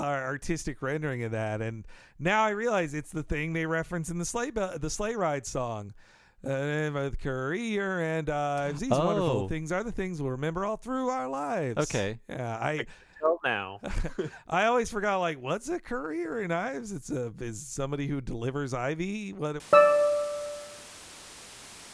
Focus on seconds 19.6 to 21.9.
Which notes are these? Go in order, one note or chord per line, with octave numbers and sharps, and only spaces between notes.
D5 E6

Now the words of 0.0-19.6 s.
artistic rendering of that, and now I realize it's the thing they reference in the sleigh be- the sleigh ride song. Uh, with career and uh, these Oh. wonderful things are the things we'll remember all through our lives. Okay. Yeah, I Till now. I always forgot like what's a courier in knives? It's a is somebody who delivers ivy. What?